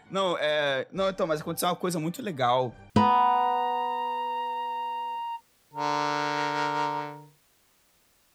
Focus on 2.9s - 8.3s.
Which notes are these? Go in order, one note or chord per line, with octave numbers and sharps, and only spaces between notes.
B3 A#5
D3 A#4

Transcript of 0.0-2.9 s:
Não, é. Não, então, mas aconteceu uma coisa muito legal.